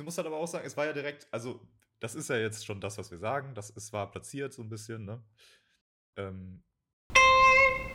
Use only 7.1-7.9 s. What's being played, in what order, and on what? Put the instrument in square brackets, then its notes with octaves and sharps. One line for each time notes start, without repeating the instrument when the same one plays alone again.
[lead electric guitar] C5